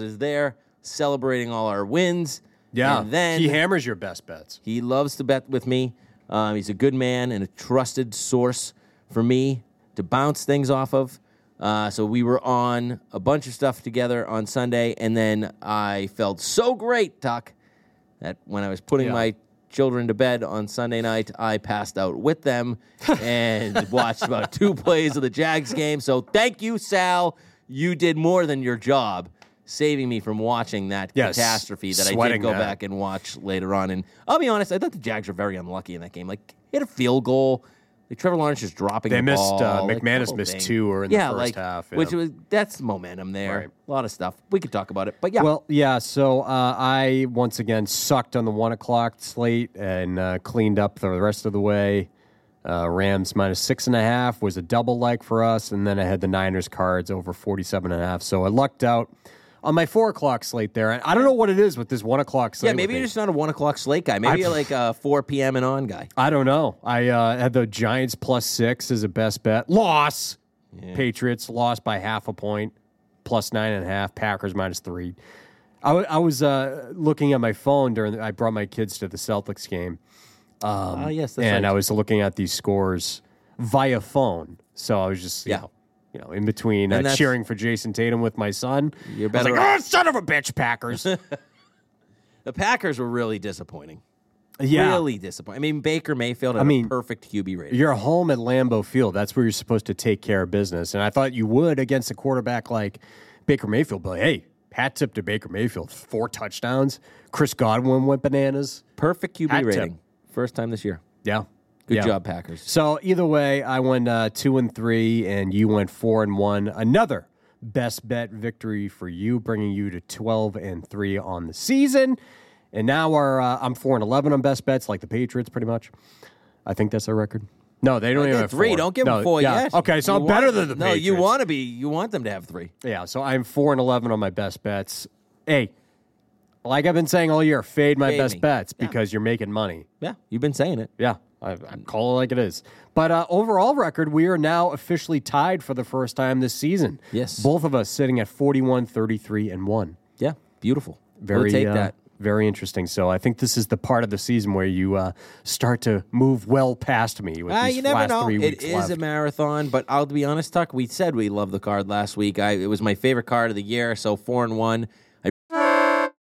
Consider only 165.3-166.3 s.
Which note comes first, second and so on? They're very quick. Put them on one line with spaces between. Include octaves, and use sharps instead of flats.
E4 D4 C#5 C5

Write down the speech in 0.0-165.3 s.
was there celebrating all our wins. Yeah. and then he hammers your best bets. He loves to bet with me. Um, he's a good man and a trusted source for me to bounce things off of. Uh, so we were on a bunch of stuff together on Sunday, and then I felt so great, Tuck, that when I was putting Yeah. my children to bed on Sunday night, I passed out with them and watched about two plays of the Jags game. So thank you, Sal. You did more than your job. Saving me from watching that Yes, catastrophe that I did go that. back and watch later on. And I'll be honest, I thought the Jags were very unlucky in that game. Like hit a field goal, like Trevor Lawrence just dropping. They the missed, ball, uh, like, McManus couple missed things. two or in the first like, half, yeah. which was that's momentum there. Right. A lot of stuff we could talk about it, but yeah, Well, yeah. So uh, I once again sucked on the one o'clock slate and uh, cleaned up the rest of the way. Uh, Rams minus six and a half was a double like for us, and then I had the Niners cards over 47 and a half. So I lucked out on my four o'clock slate there. I don't know what it is with this one o'clock slate. yeah, maybe me. you're just not a one o'clock slate guy. Maybe I- you're like a four p.m. and on guy. I don't know. I uh, had the Giants plus six as a best bet. Loss. Patriots lost by half a point, plus nine and a half. Packers minus three. I, w- I was uh, looking at my phone during. The, I brought my kids to the Celtics game, Oh yes, that's and right. I was looking at these scores via phone. So I was just Yeah. know, you know, in between uh, that's- cheering for Jayson Tatum with my son. You're I was better like, off. oh, son of a bitch, Packers. the Packers were really disappointing. Yeah. Really disappointing. I mean, Baker Mayfield had I mean, a perfect QB rating. You're home at Lambeau Field. That's where you're supposed to take care of business. And I thought you would against a quarterback like Baker Mayfield. But hey, hat tip to Baker Mayfield. Four touchdowns. Chris Godwin went bananas. Perfect QB Hat tip. rating. First time this year. Yeah. Good Yeah. job, Packers. So either way, I went uh, two and three, and you went four and one. Another best bet victory for you, bringing you to twelve and three on the season. And now our, uh, I'm four and eleven on best bets, like the Patriots, pretty much. I think that's our record. No, they don't even have three. four. Don't give No, them four yeah. yet. Okay, so You I'm better than the Patriots. No, Patriots. you want to be. You want them to have three. Yeah, so I'm four and eleven on my best bets. Hey, like I've been saying all year, fade my Fade best me. bets Yeah. because you're making money. Yeah, you've been saying it. Yeah, I, I call it like it is. But uh, overall record, we are now officially tied for the first time this season. Yes. Both of us sitting at 41, 33, and 1. Yeah, beautiful. Very, we'll take uh, that. Very interesting. So I think this is the part of the season where you uh, start to move well past me with Ah, you never know. It is left. a marathon, but I'll be honest, Tuck. We said we loved the card last week. I, it was my favorite card of the year. So four and one. I